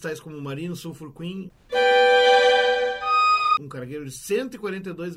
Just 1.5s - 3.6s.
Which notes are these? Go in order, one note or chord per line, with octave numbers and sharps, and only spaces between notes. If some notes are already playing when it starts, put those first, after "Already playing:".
B4 D5 G5
D#6